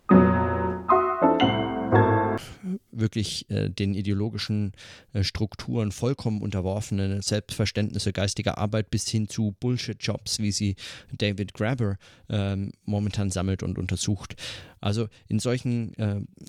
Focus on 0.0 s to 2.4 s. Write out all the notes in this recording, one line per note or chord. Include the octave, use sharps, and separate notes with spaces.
F1 A#2 F#3 B3 D#6
F#4 E5 C6 D#6 E6
F3 C4 D4 E4 A4
C2 A2 C4 F#5 C7 F#7
G#1 A2 F#4 A#4 A5 G#6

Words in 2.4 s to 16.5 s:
wirklich äh, den ideologischen äh, Strukturen vollkommen unterworfene Selbstverständnisse geistiger Arbeit bis hin zu Bullshit-Jobs, wie sie David Graeber ähm, momentan sammelt und untersucht. Also in solchen äh,